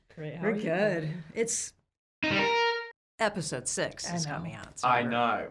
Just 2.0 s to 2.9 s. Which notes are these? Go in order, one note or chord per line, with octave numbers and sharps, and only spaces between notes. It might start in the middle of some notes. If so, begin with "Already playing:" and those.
D#4
G3
A#4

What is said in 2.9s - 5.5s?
episode six I is know. coming out. So I know.